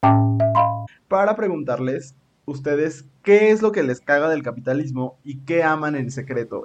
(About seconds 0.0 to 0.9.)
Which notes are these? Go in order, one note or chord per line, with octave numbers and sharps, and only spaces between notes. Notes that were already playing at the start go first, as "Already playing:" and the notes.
A2 C#4 E5 G5 A5 D6
E5
D#5 F5 B5 C6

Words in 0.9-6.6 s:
para preguntarles ustedes qué es lo que les caga del capitalismo y qué aman en secreto.